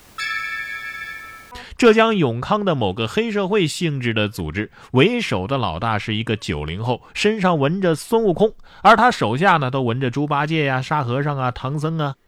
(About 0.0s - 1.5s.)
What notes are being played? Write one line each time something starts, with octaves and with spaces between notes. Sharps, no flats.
E6 G#6 A6 C#7 D7